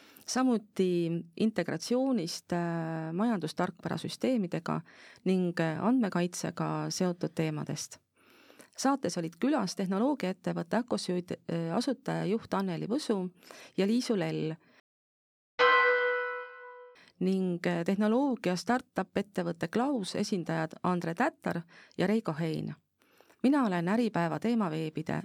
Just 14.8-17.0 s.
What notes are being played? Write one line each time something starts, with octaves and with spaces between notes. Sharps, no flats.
B4 C6 E6 G6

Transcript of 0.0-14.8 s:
samuti integratsioonist äh, majandustarkvarasüsteemidega ning äh, andmekaitsega seotud teemadest. saates olid külas tehnoloogiaettevõtte Acosüüd äh, asutajajuht Anneli Võsu ja Liisu Lell